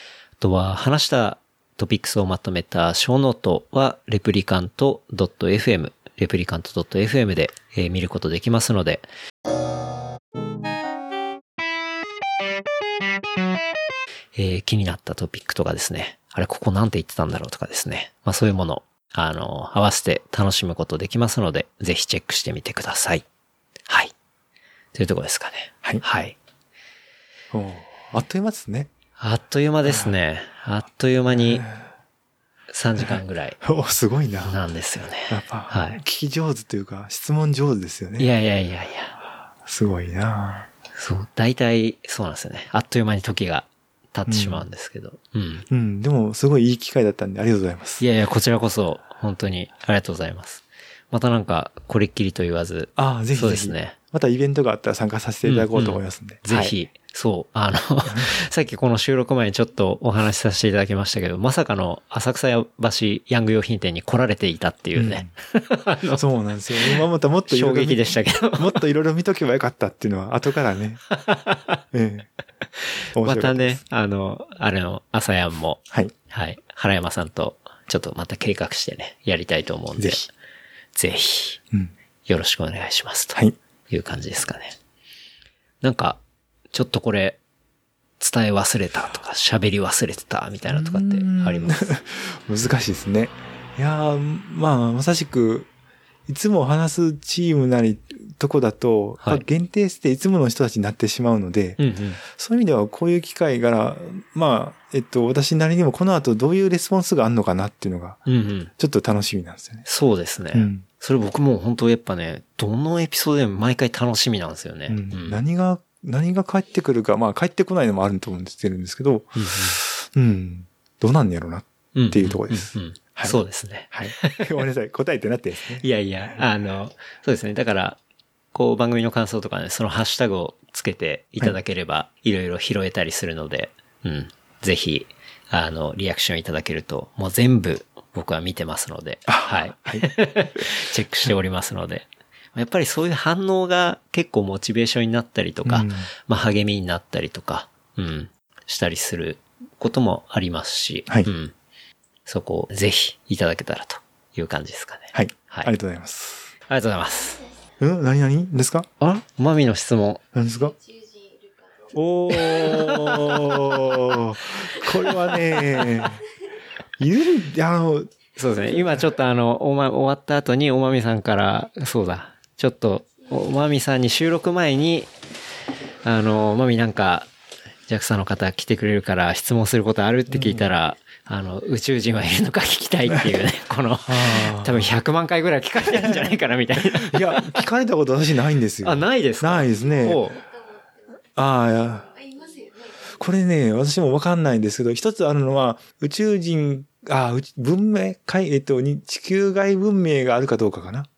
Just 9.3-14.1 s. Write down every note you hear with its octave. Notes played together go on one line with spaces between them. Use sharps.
D#2 B2 D#4 C#5 D5
B2 D#3 G#3 A4
D#4 G#5
C#4 F#5 G5
G4
E4
G#4
G5
G3
D5
G#4
G3
G#4
F#3
E4
D#5
C5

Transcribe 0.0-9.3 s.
あとは、話した トピックスをまとめたショーノートは、レプリカント .fm、レプリカント .fm で、えー見ることできますので、